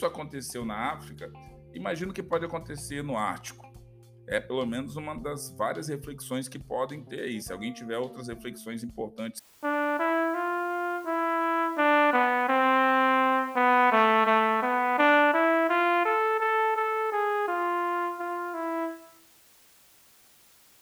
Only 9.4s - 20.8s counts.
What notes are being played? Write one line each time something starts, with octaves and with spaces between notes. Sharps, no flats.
D4
E4
F4
E4
D4
B3
C4
B3
A3
A3
B3
D4
E4
F4
A4
A4
A4
G#4
F4
F4
E4